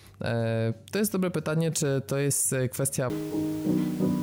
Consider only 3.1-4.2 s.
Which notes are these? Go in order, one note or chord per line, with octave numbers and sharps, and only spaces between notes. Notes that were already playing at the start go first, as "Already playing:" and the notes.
Already playing: D#3 G#3 D#4
D#3 G#3 D#4
D#3 F#3 B3 D4
D#3 F#3 B3 D4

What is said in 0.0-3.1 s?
E, to jest dobre pytanie, czy to jest kwestia